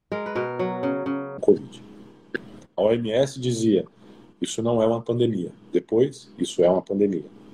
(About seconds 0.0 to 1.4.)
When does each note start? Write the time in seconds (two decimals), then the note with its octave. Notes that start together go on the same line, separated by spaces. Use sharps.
0.12 G#3 A#4
0.26 B4
0.35 B2 A#4
0.59 F#3
0.83 C#3
1.06 C#3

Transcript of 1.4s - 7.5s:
Covid. A OMS dizia: isso não é uma pandemia. Depois, isso é uma pandemia.